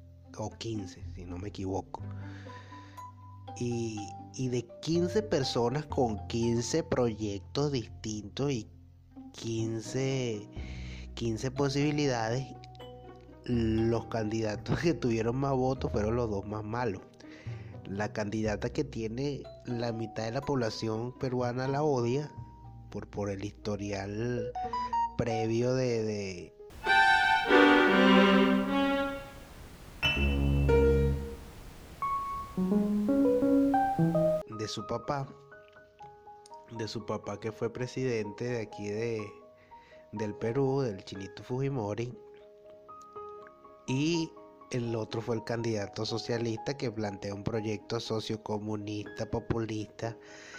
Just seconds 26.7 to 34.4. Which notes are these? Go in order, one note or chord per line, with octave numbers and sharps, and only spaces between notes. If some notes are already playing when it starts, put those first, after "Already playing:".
F#5 G5 A5
B3 D4 F#4 G4 A#4
G3 C4
C#4
E7 F#7
C#2
A#4
C#6
F#3
G#3
C#4
B4
C#4
G5
E3
D#5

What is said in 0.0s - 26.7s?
o 15, si no me equivoco. Y, y, de 15 personas con 15 proyectos distintos y 15, 15 posibilidades, los candidatos que tuvieron más votos fueron los dos más malos. La candidata que tiene la mitad de la población peruana la odia por, por el historial previo de, de,